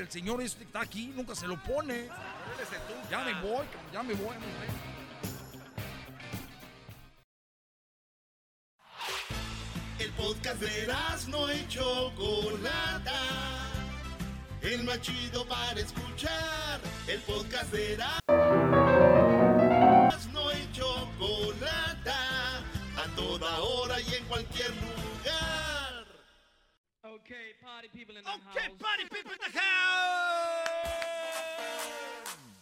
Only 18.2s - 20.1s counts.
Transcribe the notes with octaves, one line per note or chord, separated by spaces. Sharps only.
E2 D5
C3 E3
E2 C#5
C5
C#3 F#3
D5
A#2 D#5
F#3 B3 D#4
B2 E5
F5
F#3 A3 C4 D#4 F#5
G5